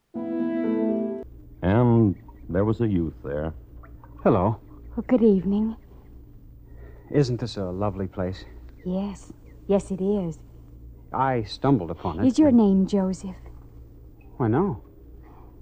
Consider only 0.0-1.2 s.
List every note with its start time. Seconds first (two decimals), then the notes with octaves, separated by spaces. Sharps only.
0.15 B3 E4
0.40 B3
0.64 A3
0.88 G4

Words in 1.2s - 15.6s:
And there was a youth there. Hello. oh, good evening. Isn't this a lovely place? Yes, yes, it is. I stumbled upon it. Is your name Joseph? Why, no.